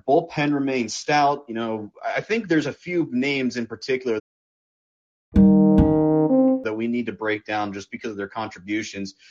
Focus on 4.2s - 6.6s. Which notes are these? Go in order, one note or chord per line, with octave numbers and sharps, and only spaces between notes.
D#3 G3
C#4
C4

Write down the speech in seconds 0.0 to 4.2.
bullpen remains stout. You know, I think there's a few names in particular